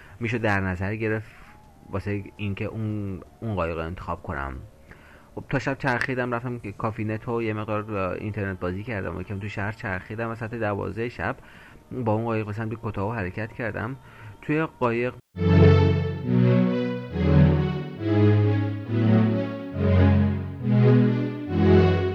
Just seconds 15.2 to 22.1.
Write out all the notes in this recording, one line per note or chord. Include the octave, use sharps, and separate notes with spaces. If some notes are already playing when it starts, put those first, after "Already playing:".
F#2 C#3 E3 A4
B2 F#3
B4
E2 D3 F#3 G#4
F#4
G#2 G#3 E4
C#4
A2 F#3 B3
C#4
F#2 C#3 G#3
B2 G#3
D4
F#2 E3 G#3 F#4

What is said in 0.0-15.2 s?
میشه در نظر گرفت واسه اینکه اون اون قایق انتخاب کنم. خب تا شب چرخیدم رفتم که کافی نت و یه مقدار اینترنت بازی کردم و که تو شهر چرخیدم و ساعت دوازده شب با اون قایق به کوتاه حرکت کردم. توی قایق